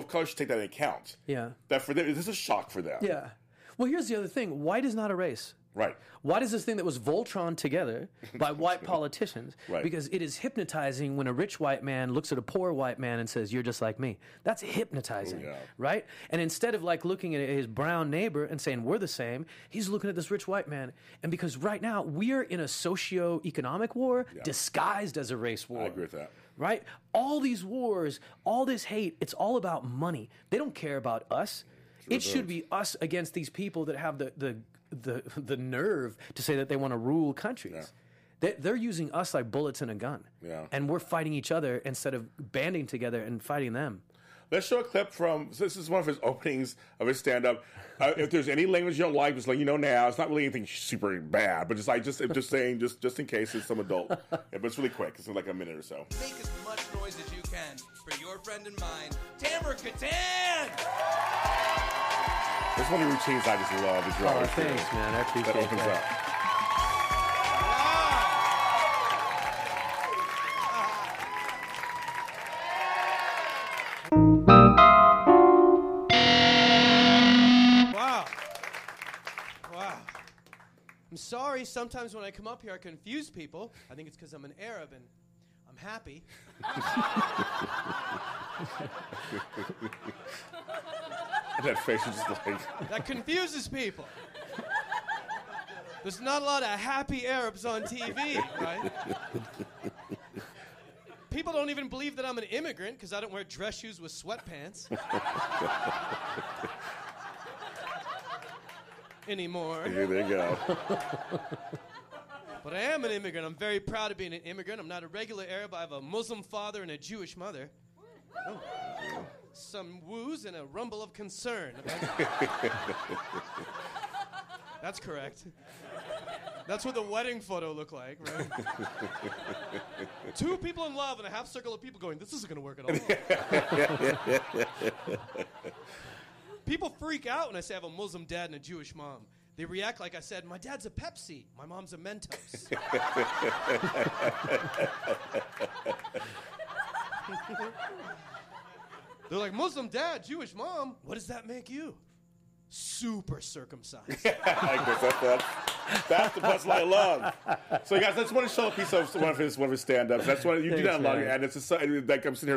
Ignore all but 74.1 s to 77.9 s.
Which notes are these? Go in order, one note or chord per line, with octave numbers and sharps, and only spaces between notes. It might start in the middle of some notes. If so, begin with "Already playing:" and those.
A1 D#4
B1 G3 A#3 G5 D#6 E6
E5 F5 C6 D#6
D4 F4 F#4
B3 F5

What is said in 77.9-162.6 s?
Wow. Wow. I'm sorry sometimes when I come up here I confuse people. I think it's because I'm an Arab and I'm happy. That face is just like. That confuses people. There's not a lot of happy Arabs on TV, right? People don't even believe that I'm an immigrant because I don't wear dress shoes with sweatpants. Anymore. Here they go. But I am an immigrant. I'm very proud of being an immigrant. I'm not a regular Arab. I have a Muslim father and a Jewish mother. Oh. Some woos and a rumble of concern. That's correct. That's what the wedding photo looked like, right? Two people in love and a half circle of people going, this isn't going to work at all. people freak out when I say I have a Muslim dad and a Jewish mom. They react like I said, my dad's a Pepsi, my mom's a Mentos. They're like, Muslim dad, Jewish mom. What does that make you? Super circumcised. I guess that's, that's, that's the punchline I love. So, guys, I just want to show a piece of one of his one of his stand-ups. That's what you do that a lot, man. and it's just, like I'm sitting here